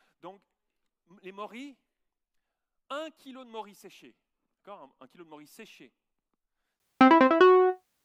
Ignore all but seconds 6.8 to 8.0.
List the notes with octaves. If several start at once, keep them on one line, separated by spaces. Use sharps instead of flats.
C4
E4
C4
E4
F#4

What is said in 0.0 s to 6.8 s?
Donc, les morilles, un kilo de morilles séchées, d'accord? Un, kilo de morilles séchées,